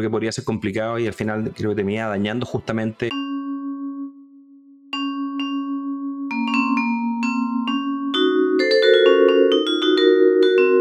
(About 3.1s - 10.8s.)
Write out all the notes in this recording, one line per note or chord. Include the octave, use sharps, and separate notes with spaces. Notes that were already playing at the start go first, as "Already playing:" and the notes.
C#4
C#4
C#4
A#3
C#4
C4
A#3
C4
C#4
D#4 F#4
A4 C5
A4 C5
F#4 A#4
F4
C#4
C#4
D#4
F4
D#4 F#4
F#4 A#4
F#4 A#4
C4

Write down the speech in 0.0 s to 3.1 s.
que podría ser complicado y al final creo que termina dañando justamente